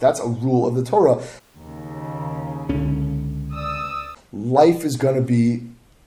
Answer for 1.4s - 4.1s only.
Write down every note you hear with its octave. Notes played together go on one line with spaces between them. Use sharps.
D#2 C#3
C#2 D3 C#4
D5 D#6 E6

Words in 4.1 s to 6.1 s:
Life is going to be,